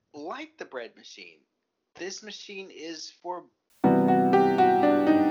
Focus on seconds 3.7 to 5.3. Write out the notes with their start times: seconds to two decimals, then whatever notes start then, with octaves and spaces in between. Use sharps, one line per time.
3.84 C3 E3 G3 B3 F#4
4.08 F#4
4.33 G4
4.58 F#4
4.83 D4
5.07 D#4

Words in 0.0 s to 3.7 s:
like the bread machine. This machine is for